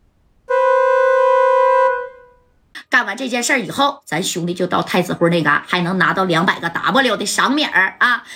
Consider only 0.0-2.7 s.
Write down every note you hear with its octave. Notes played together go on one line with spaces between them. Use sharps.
B4 C5